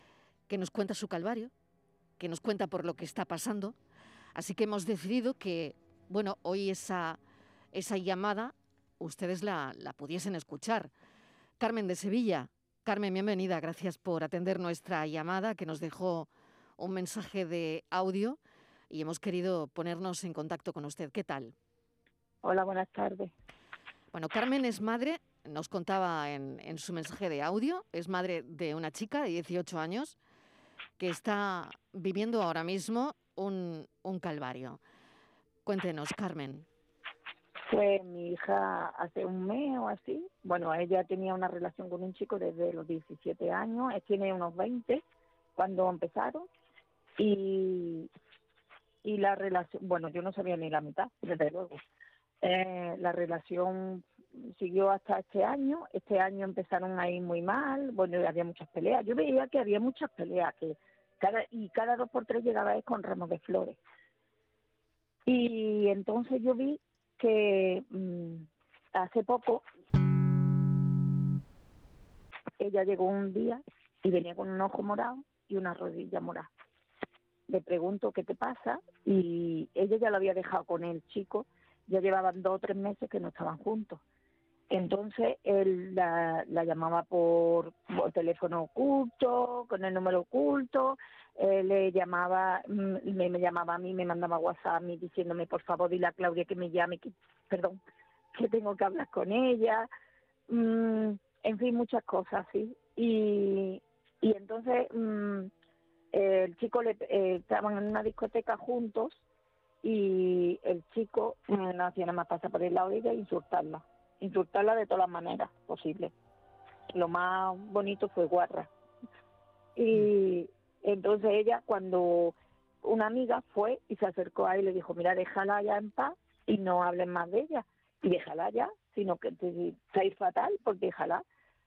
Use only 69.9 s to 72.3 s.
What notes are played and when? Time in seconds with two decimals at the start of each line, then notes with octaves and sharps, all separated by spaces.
69.94 C#3 F#3